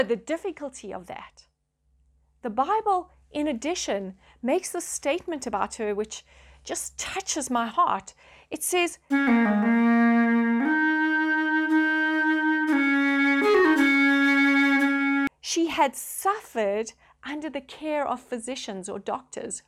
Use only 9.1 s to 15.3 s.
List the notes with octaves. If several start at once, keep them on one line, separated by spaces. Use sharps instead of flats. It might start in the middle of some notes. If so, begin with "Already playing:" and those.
C#4
A#3
G#3
A#3
C#4
D#4
D#4
D#4
C#4
G#4
F#4
D#4
C#4
C#4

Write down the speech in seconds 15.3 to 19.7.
she had suffered under the care of physicians or doctors